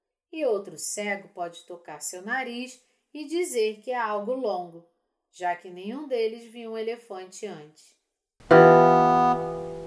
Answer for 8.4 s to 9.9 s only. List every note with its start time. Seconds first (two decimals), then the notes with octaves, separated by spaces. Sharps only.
8.51 E3 B3 F4 G4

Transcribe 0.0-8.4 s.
e outro cego pode tocar seu nariz e dizer que é algo longo, já que nenhum deles viu um elefante antes.